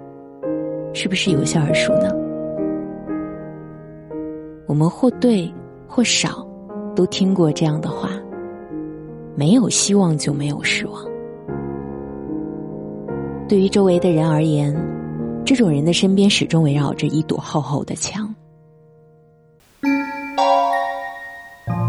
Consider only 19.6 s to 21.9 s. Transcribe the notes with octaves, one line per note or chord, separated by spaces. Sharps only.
C#4 A5 D7
C#5 F5 G5 A#5 B5 C#6
A#6
A#2 F3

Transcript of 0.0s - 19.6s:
是不是有些耳熟呢？我们或对或少，都听过这样的话：没有希望就没有失望。对于周围的人而言。这种人的身边始终围绕着一堵厚厚的墙。